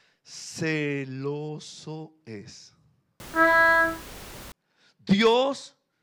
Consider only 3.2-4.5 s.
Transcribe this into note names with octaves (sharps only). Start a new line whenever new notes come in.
E4